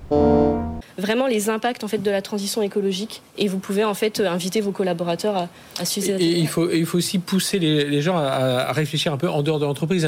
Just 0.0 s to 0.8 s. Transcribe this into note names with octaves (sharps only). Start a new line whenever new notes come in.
E2 D3 A#3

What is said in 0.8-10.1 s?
vraiment les impacts en fait de la transition écologique et vous pouvez en fait inviter vos collaborateurs à, à suivre ces Et il faut, il faut aussi pousser les, les gens à, à, réfléchir un peu en dehors de l'entreprise.